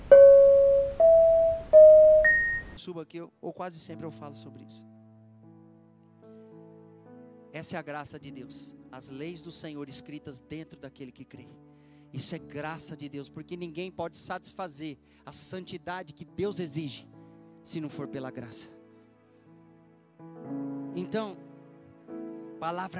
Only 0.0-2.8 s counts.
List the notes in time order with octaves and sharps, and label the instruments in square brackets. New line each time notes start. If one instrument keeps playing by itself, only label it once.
[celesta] C#5
E5
D#5
A#6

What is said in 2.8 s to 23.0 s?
subo aqui, eu, ou quase sempre eu falo sobre isso. Essa é a graça de Deus. As leis do Senhor escritas dentro daquele que crê. Isso é graça de Deus, porque ninguém pode satisfazer a santidade que Deus exige, se não for pela graça. Então, palavra